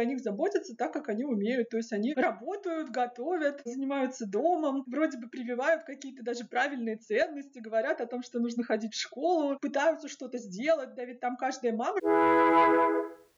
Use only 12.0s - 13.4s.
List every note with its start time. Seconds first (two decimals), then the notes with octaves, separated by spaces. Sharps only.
12.02 E4 G#4 B4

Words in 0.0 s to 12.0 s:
них заботятся так, как они умеют. То есть они работают, готовят, занимаются домом, вроде бы прививают какие-то даже правильные ценности, говорят о том, что нужно ходить в школу, пытаются что-то сделать, да ведь там каждая мама